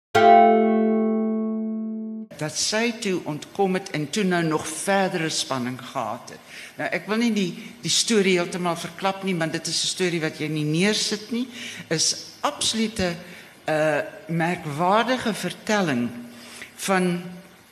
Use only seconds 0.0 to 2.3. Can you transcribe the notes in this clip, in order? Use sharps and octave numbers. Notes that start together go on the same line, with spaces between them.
A3 F4 G4